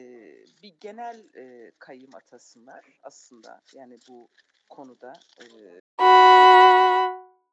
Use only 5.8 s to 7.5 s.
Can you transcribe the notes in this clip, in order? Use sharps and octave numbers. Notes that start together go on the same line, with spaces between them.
F#4 B5